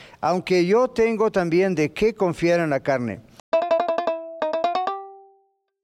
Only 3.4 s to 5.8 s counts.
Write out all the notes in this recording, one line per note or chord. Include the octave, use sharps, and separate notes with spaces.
E4
F4
E4
F4
E4
F4
E4
D#4
E4
F4
F#4
G4